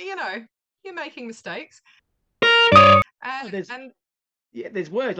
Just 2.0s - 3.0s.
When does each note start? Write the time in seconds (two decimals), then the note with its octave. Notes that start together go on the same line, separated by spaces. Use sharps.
2.43 A#4
2.72 G2 C#5 D5 D#6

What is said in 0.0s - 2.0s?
you know, you're making mistakes,